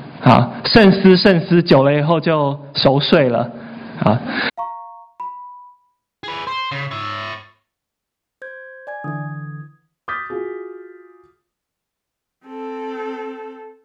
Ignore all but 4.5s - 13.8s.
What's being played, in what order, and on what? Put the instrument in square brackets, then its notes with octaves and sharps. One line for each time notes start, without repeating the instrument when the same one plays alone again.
[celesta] F5 A#5 C#6
B5
[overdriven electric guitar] G#4 B4
C5
C#3
C#5 E5
[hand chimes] C5 G6 G#6
D5 G#5 G#6
[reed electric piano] D3 E3 [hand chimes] D#6 G#6
[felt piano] D6 D#6 F6 G6 A6 B6
F4 F#4 G#4
[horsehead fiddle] C4 A4